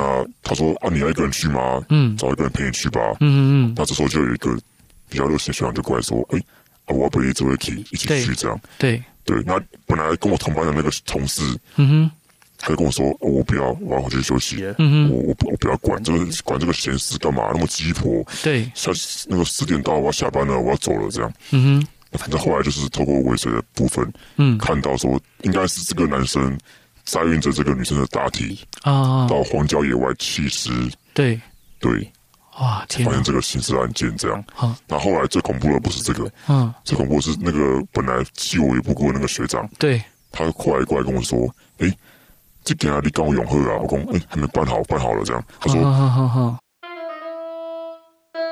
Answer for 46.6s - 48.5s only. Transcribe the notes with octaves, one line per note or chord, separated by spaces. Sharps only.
F4
E4
D#4
E4
E4